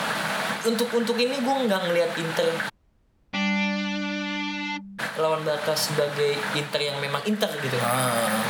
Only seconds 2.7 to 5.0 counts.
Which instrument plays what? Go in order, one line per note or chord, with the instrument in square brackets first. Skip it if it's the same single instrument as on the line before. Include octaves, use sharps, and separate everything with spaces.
[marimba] G3 [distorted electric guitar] D4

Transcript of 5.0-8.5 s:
lawan Barca sebagai Inter yang memang Inter gitu. Ah.